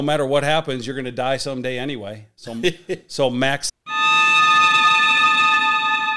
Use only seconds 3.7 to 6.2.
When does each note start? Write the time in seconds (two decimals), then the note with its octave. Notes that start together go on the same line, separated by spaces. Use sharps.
3.93 A5 D#6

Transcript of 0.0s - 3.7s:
matter what happens, you're going to die someday anyway. So so max